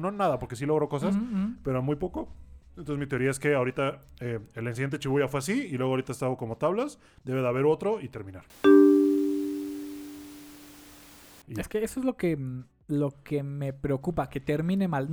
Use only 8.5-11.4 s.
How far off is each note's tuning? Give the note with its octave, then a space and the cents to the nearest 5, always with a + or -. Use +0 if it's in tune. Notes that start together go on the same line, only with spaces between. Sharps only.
D4 +0 G4 +0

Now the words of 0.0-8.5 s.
No en nada, porque sí logró cosas, ujú. pero en muy poco. Entonces mi teoría es que ahorita eh, el incidente Chibuya fue así y luego ahorita está como tablas. Debe de haber otro y terminar.